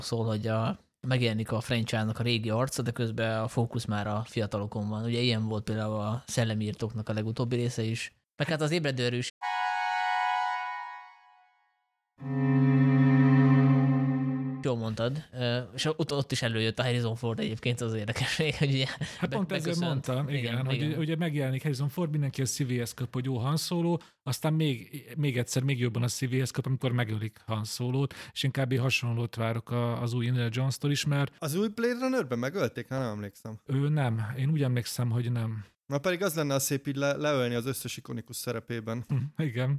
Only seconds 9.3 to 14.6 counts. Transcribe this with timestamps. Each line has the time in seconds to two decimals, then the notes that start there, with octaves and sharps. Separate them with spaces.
9.42 F#5 G#5 A#5 B5 C#6
12.23 C#3 C4